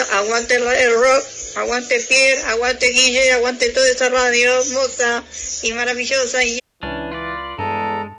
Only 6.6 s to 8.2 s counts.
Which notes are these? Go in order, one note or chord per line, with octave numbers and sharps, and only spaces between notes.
C#2 E3 C#4 D4
F4 B4 D5
E2 G2 G#3 A4 A#5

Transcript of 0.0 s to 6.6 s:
Aguante el, rock, aguante Pierre, aguante Guille, aguante toda esa radio hermosa y maravillosa y